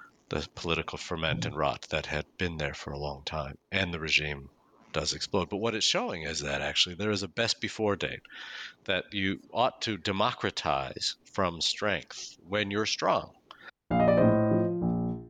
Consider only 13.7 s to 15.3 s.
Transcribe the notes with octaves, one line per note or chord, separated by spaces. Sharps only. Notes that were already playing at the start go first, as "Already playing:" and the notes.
A#1 F5
D#5
D5
A2 C5 D#5
F3
A#1